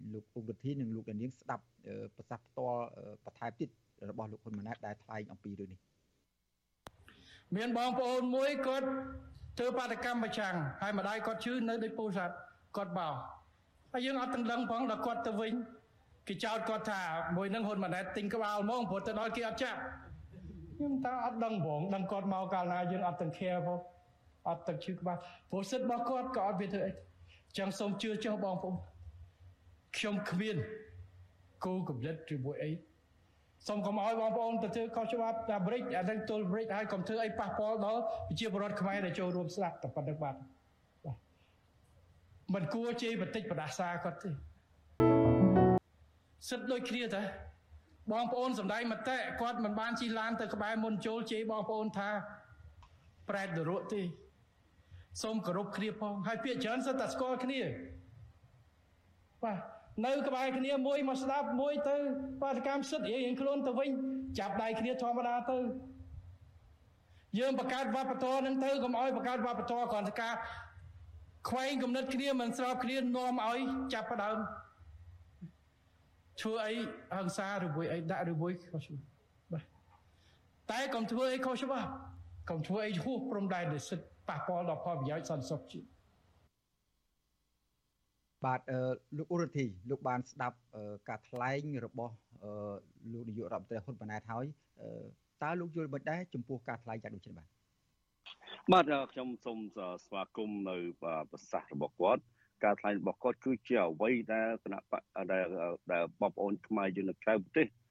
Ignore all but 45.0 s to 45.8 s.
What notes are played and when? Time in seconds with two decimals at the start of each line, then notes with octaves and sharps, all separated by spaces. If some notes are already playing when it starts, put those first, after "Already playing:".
Already playing: B2 E4 A4
45.09 C#4
45.25 B2
45.40 F#3
45.56 B2 F#4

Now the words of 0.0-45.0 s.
លោកពុកវិធីនិងលោកដានៀងស្ដាប់ប្រសាសន៍ផ្ទាល់បន្ថែមទៀតរបស់លោកហ៊ុនម៉ាណែតដែលថ្លែងអំពីរឿងនេះមានបងប្អូនមួយគាត់ធ្វើបាតកម្មប្រឆាំងហើយម្ដាយគាត់ឈឺនៅដូចពូសាត់គាត់បោហើយយើងអត់ទាំងដឹងផងដល់គាត់ទៅវិញគេចោទគាត់ថាមួយនឹងហ៊ុនម៉ាណែតទិញក្បាលហ្មងព្រោះទៅដល់គេអត់ចាប់ ខ្ញុំតើអត់ដឹងផងដឹងគាត់មកកាលណាយើងអត់ទាំង care ផង អត់ទឹកឈឺក្បាលព្រោះសិទ្ធិរបស់គាត់ក៏អត់វាធ្វើអីចឹងសូមជឿចុះបងប្អូនខ្ញុំគ្មានគោលកំណត់ជាមួយអីសូមកុំឲ្យបងប្អូនទៅធ្វើខុសច្បាប់អាមេរិកអានឹងទល់អាមេរិកហើយកុំធ្វើអីប៉ះពាល់ដល់ប្រជាពលរដ្ឋខ្មែរដែលចូលរួមស្ដាប់តែប៉ុណ្្នឹងបាទមិនគួរជេរបតិចបដាសាគាត់ទេ